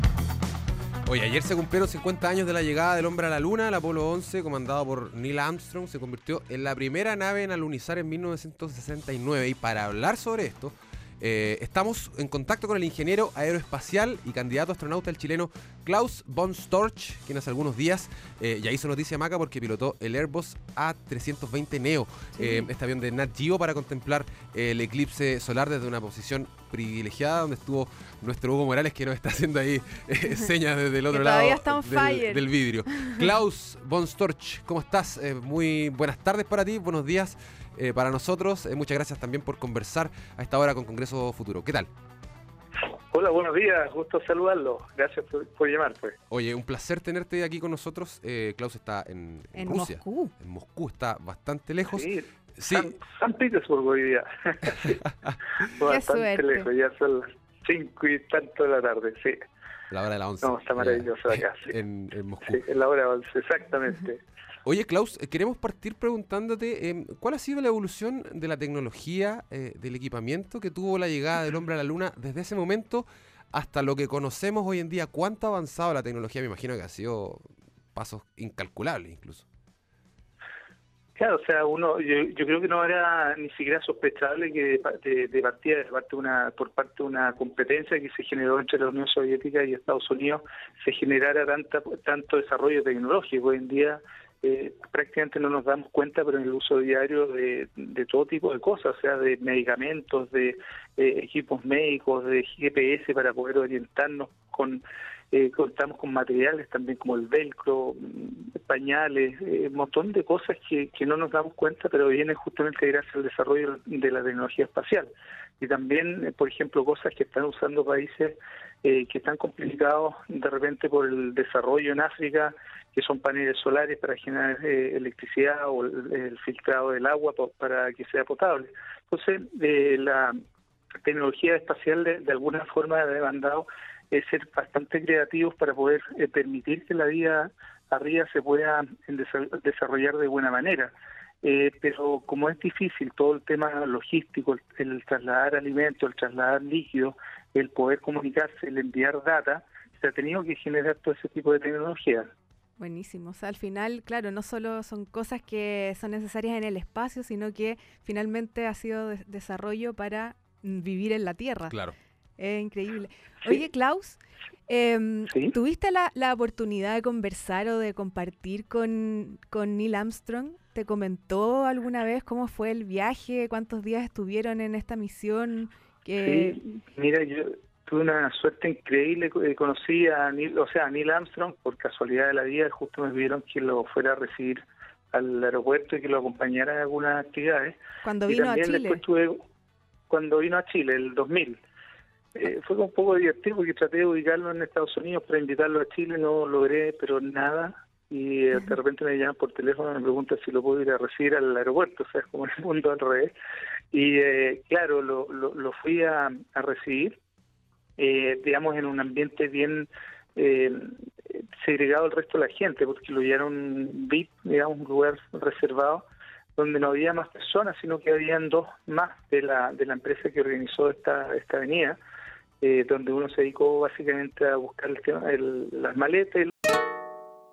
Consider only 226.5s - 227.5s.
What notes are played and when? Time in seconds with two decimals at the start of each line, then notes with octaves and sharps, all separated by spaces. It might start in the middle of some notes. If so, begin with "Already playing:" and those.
226.64 D#5
226.69 A4
226.73 F#4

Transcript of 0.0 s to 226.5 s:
Hoy ayer se cumplieron 50 años de la llegada del hombre a la Luna. El Apolo 11, comandado por Neil Armstrong, se convirtió en la primera nave en alunizar en 1969. Y para hablar sobre esto, eh, estamos en contacto con el ingeniero aeroespacial y candidato astronauta el chileno Klaus von Storch, quien hace algunos días eh, ya hizo noticia maca porque pilotó el Airbus A320 Neo, eh, este avión de Nat Geo para contemplar el eclipse solar desde una posición privilegiada donde estuvo nuestro Hugo Morales que nos está haciendo ahí señas desde el otro lado del, del vidrio. Klaus von Storch, ¿cómo estás? Muy buenas tardes para ti, buenos días eh, para nosotros. Eh, muchas gracias también por conversar a esta hora con Congreso Futuro. ¿Qué tal? Hola, buenos días, gusto saludarlo. Gracias por, por llamar, pues. Oye, un placer tenerte aquí con nosotros. Eh, Klaus está en, en En Rusia. Moscú. En Moscú, está bastante lejos. Sí, Sí. San, San Petersburgo hoy día. Bastante suerte. lejos, ya son las cinco y tanto de la tarde, sí. La hora de la 11. No, está maravilloso acá, sí. En, en Moscú. Sí, en la hora 11, exactamente. Oye, Klaus, eh, queremos partir preguntándote eh, cuál ha sido la evolución de la tecnología, eh, del equipamiento que tuvo la llegada del hombre a la luna desde ese momento hasta lo que conocemos hoy en día. ¿Cuánto ha avanzado la tecnología? Me imagino que ha sido pasos incalculables incluso. Claro, o sea, uno, yo, yo creo que no era ni siquiera sospechable que de, de, de partida, de parte una, por parte de una competencia que se generó entre la Unión Soviética y Estados Unidos, se generara tanta, tanto desarrollo tecnológico. Hoy en día eh, prácticamente no nos damos cuenta, pero en el uso diario de, de todo tipo de cosas, sea, de medicamentos, de eh, equipos médicos, de GPS para poder orientarnos con eh, contamos con materiales también como el velcro, mm, pañales, eh, un montón de cosas que, que no nos damos cuenta, pero vienen justamente gracias al desarrollo de la tecnología espacial. Y también, eh, por ejemplo, cosas que están usando países eh, que están complicados de repente por el desarrollo en África, que son paneles solares para generar eh, electricidad o el, filtrado del agua para que sea potable. Entonces, eh, la tecnología espacial de, de alguna forma ha demandado es ser bastante creativos para poder eh, permitir que la vida arriba se pueda desarrollar de buena manera. Eh, pero como es difícil todo el tema logístico, el, el trasladar alimentos, el trasladar líquidos, el poder comunicarse, el enviar data, se ha tenido que generar todo ese tipo de tecnología. Buenísimo. O sea, al final, claro, no solo son cosas que son necesarias en el espacio, sino que finalmente ha sido de desarrollo para vivir en la Tierra. Claro. Es increíble. Oye, Klaus, em, ¿tuviste la, la, oportunidad de conversar o de compartir con, con Neil Armstrong? ¿Te comentó alguna vez cómo fue el viaje? ¿Cuántos días estuvieron en esta misión? Sí, mira, yo tuve una suerte increíble. Eh, conocí a Neil, o sea, a Neil Armstrong por casualidad de la vida. Justo me pidieron que lo fuera a recibir al aeropuerto y que lo acompañara en algunas actividades. Cuando vino a Chile. cuando vino a Chile, el 2000. Eh, fue un poco divertido porque traté de ubicarlo en Estados Unidos para invitarlo a Chile, no logré, pero nada. Y eh, de repente me llaman por teléfono y me preguntan si lo puedo ir a recibir al aeropuerto, o sea, es como el mundo al revés. Y eh, claro, lo, lo, fui a, a recibir, digamos, en un ambiente bien segregado al resto de la gente, porque lo llevaron VIP, digamos, un lugar reservado donde no había más personas, sino que habían dos más de la, de la empresa que organizó esta, esta avenida. Eh, donde uno se dedicó básicamente a buscar el tema, el, las maletas y el